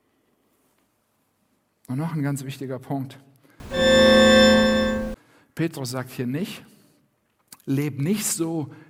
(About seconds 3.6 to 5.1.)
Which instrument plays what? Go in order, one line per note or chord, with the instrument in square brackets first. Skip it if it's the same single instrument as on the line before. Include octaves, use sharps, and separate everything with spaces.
[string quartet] E2 A3 F#4 C5 A6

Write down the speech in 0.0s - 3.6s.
Und noch ein ganz wichtiger Punkt.